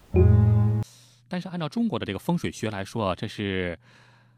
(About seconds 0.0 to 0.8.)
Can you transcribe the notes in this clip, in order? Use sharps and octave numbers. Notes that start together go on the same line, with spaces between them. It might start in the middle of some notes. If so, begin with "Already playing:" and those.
F2 A2 G#3 F#4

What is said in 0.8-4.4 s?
但是按照中国的这个风水学来说，这是